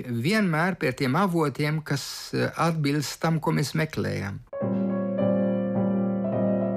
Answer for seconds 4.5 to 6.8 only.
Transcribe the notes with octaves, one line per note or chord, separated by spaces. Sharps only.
C#5
A#2 G3 C4 C5
C#5
A#2 G3 C4 D5
A#2 G3 C4
E5
A#2 G3 C4 D#5
E5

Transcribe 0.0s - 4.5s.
vienmēr pie tiem avotiem, kas eh, atbilst tam, ko mēs meklējam.